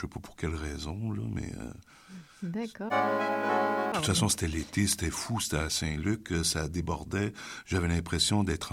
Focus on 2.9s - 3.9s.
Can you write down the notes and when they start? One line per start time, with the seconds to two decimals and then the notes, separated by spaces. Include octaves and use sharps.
2.91 A2 G#3 C#4 D5 F#5
3.19 E5 G#5
3.43 B4
3.48 F#4 A4
3.77 F#4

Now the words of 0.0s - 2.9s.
sais pas pour quelle raison, là, mais... euh, D'accord.